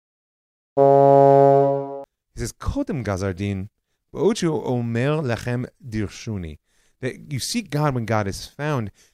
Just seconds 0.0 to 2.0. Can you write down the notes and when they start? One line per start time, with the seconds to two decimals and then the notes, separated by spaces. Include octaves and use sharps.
0.78 C#3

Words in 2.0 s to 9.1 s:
he says, Kodem Gazardin, Omer Lechem Dirshuni. That you seek God when God is found